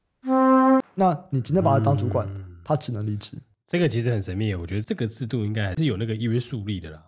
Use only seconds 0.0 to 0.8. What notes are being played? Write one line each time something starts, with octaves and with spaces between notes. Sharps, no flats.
C4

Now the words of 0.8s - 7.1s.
那你今天把他当主管，他只能离职。这个其实很神秘，我觉得这个制度应该还是有那个约束力的啦。